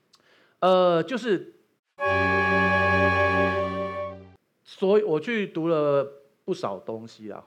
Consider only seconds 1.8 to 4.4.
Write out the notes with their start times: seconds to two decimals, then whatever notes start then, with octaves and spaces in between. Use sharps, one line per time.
2.01 F#2 G4 D5 G#5 C#6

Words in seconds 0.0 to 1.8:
呃，就是